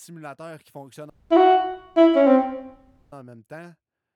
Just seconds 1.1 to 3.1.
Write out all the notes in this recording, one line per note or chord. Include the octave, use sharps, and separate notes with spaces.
E4
F#4
E4
C#4
C4